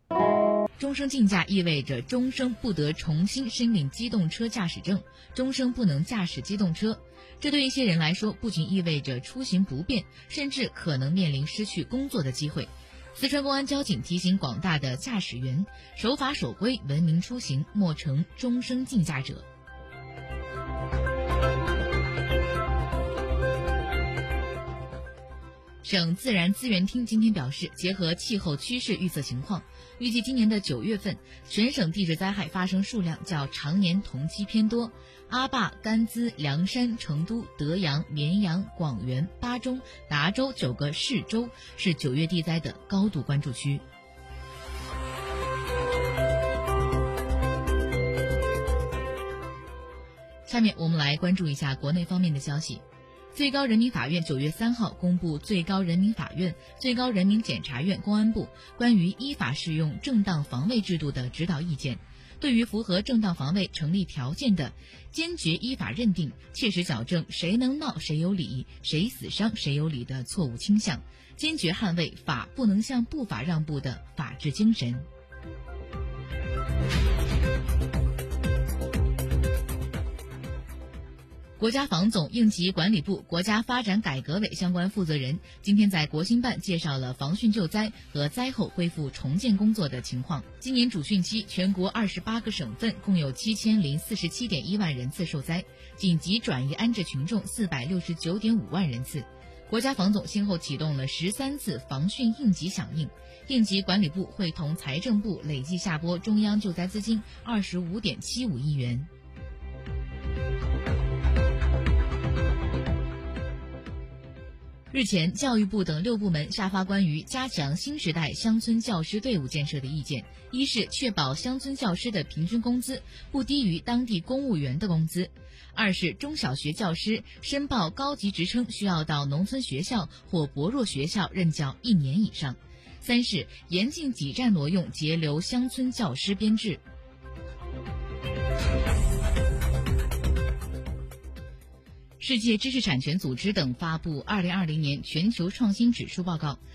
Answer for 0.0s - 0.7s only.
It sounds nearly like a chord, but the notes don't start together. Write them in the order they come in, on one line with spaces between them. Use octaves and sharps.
E4 F#4 G#3